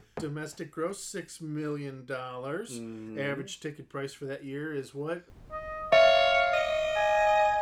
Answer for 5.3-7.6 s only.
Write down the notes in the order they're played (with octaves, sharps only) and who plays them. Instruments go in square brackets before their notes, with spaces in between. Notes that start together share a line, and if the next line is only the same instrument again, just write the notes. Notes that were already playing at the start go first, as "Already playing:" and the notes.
[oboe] D#5
[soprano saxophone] C#5 [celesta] E5 [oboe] F5
[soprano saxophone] D#5
[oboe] G#5